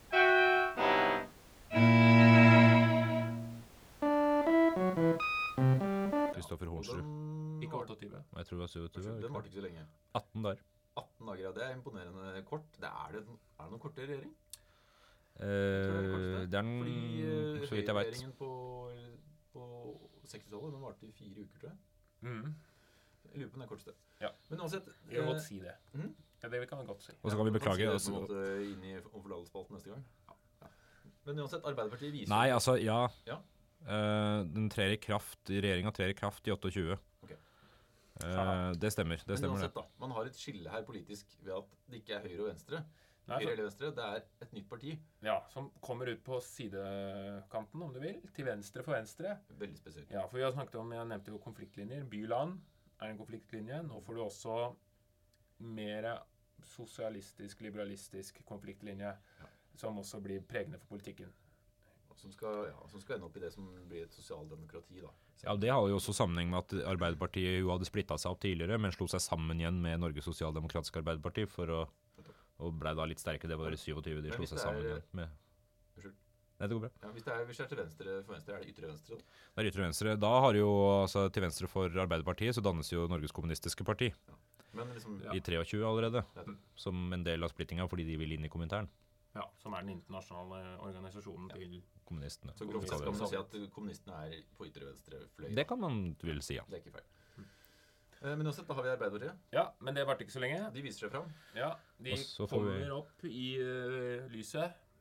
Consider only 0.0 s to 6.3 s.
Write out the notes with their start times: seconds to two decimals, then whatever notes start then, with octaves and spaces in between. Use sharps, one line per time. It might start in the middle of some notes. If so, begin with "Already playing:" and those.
0.12 F#4 E5 G5
0.76 G2 C3 F#3 B3 D#4 E4
1.73 A#2 E4
4.02 D4
4.47 E4
4.76 F#3
4.97 E3
5.20 D#6
5.58 C3
5.80 G3
6.12 D4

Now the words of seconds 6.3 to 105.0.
Kristoffer Ja, Hornsrud. Ikke var- 28. Jeg tror det var 27. Den varte ikke så lenge. 18 dager. 18 dager, ja. Det er imponerende kort. Det er, det, er det noen kortere regjering? Eh, det er det det er den, Fordi eh, så vidt jeg veit. Regjeringen på, på 60-tallet den varte i fire uker, tror jeg. Mm. Jeg lurer på den er korteste. Ja. Men uansett Vi kan eh, godt si det. Mm? Ja, det kan vi godt si. Og så kan vi Ja, beklage. si det på en måte inn i neste gang. Ja. Men uansett, Arbeiderpartiet viser Nei, altså, ja. Ja. Eh, den trer i kraft, Regjeringa trer i kraft i 28. Ok. Eh, det stemmer. Det Men uansett, da. Man har et skille her politisk ved at det ikke er høyre og venstre. Nei, Høyre eller venstre, Det er et nytt parti. ja, som kommer ut på sidekanten, om du vil. Til venstre for venstre. Veldig spesielt. Ja, for vi har snakket om, Jeg nevnte jo konfliktlinjer. By-land er en konfliktlinje. Nå får du også mer sosialistisk, liberalistisk konfliktlinje. Som også blir pregende for politikken. Som skal, ja, som skal ende opp i det som blir et sosialdemokrati. da. Ja, Det har jo også sammenheng med at Arbeiderpartiet jo hadde splitta seg opp tidligere, men slo seg sammen igjen med Norges Sosialdemokratiske Arbeiderparti for å og blei da litt sterkere. Det var i 27 de slo seg sammen igjen med Unnskyld. Nei, det går bra. Ja, hvis, det er, hvis det er til venstre for venstre, er det ytre venstre? da? Det er ytre venstre. Da har jo, altså til venstre for Arbeiderpartiet, så dannes jo Norges Kommunistiske Parti Men liksom, Ja. i 23 allerede. Som en del av splittinga fordi de vil inn i Komintern. Ja, Som er den internasjonale organisasjonen til Kommunistene. så grovt sett kan man si at kommunistene er på ytre venstre fløy. Det kan man vel si, ja. Det er ikke feil. Eh, Men uansett, da har vi Arbeiderpartiet. Ja, men det varte ikke så lenge. De viser seg fram. Ja, De kommer vi- opp i uh, lyset